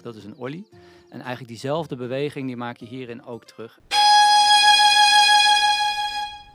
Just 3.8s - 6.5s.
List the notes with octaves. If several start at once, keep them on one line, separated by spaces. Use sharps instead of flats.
G#5 G#6